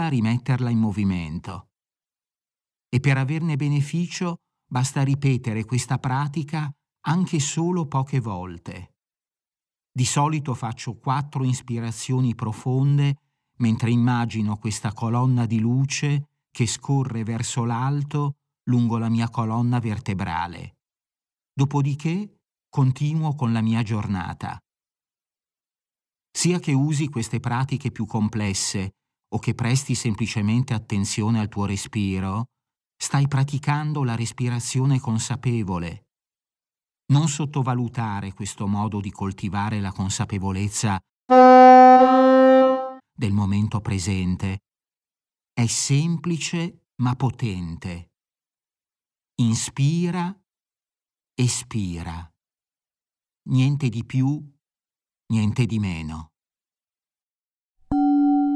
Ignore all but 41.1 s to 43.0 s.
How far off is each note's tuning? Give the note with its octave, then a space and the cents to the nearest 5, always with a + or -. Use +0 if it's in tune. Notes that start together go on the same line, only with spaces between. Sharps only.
C4 -45
C4 +0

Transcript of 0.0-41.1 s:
a rimetterla in movimento e per averne beneficio basta ripetere questa pratica anche solo poche volte. Di solito faccio quattro ispirazioni profonde mentre immagino questa colonna di luce che scorre verso l'alto lungo la mia colonna vertebrale. Dopodiché continuo con la mia giornata. Sia che usi queste pratiche più complesse o che presti semplicemente attenzione al tuo respiro, Stai praticando la respirazione consapevole. Non sottovalutare questo modo di coltivare la consapevolezza